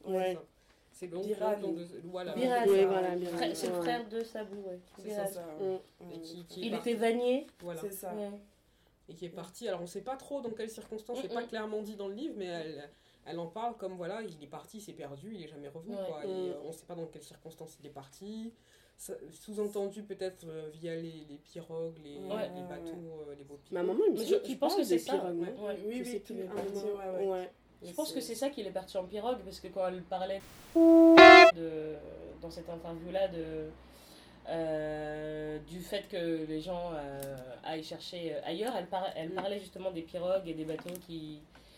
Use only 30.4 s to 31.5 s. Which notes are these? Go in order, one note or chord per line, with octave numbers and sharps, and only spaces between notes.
E4
F4 F#4 E5